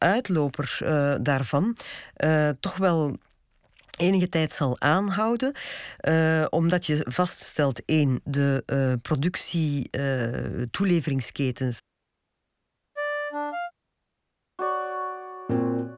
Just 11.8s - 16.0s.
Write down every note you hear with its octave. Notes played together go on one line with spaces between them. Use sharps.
D5
D4
F5
F#4 C#5 D5
A#2 C4